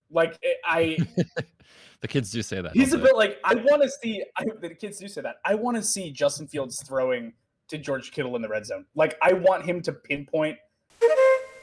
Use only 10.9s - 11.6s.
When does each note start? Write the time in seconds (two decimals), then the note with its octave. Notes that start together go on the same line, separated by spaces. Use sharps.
11.02 A#4
11.09 D#5
11.16 C5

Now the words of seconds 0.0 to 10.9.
Like I, the kids do say that. He's a bit like I want to see. I, the kids do say that. I want to see Justin Fields throwing to George Kittle in the red zone. Like I want him to pinpoint